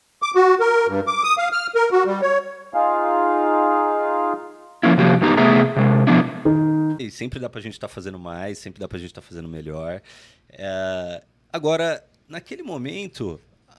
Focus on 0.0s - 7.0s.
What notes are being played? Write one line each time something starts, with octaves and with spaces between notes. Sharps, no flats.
D6
F#4
A#4
G2
D6
D#6
F5
F6
A#4
F#4
G3
C#5
D#4 F4 G#4 F5
F3 A#3 C#4 E4
C3 F3 A#3 F#4 G4
G2 B3 D#4 G4 A#5
C3 A3 B3 G#4 E5 A#5
C3 G#3
B2 F3 B3 D4 E4
D#3